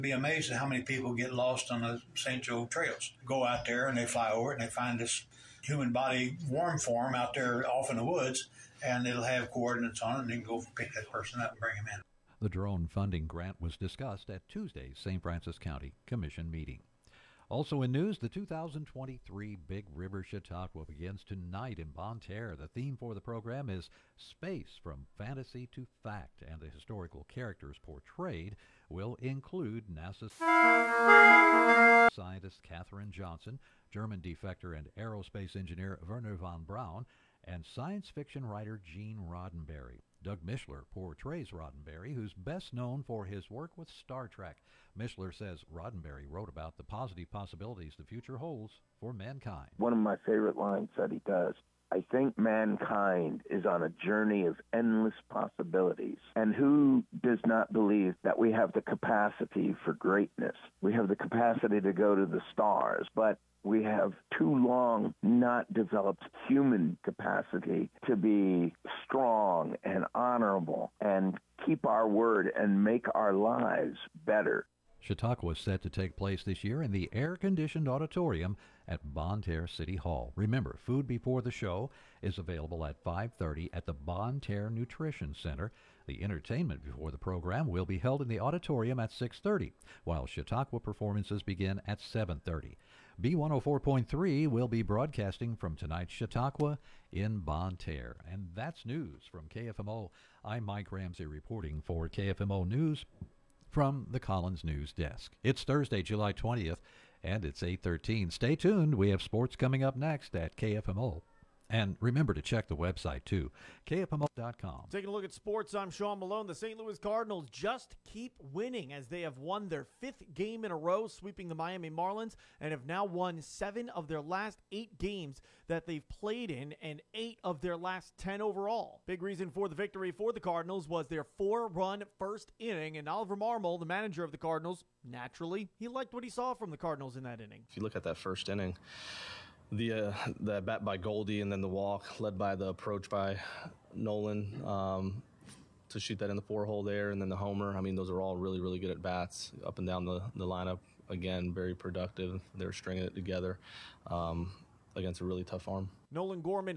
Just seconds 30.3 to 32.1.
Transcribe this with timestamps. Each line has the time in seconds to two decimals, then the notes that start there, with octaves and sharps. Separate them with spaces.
30.41 E4
30.48 F5
30.63 A#3
30.86 A#3
31.07 G#4 F5
31.30 E4
31.53 A#3
31.68 F5
31.76 A#3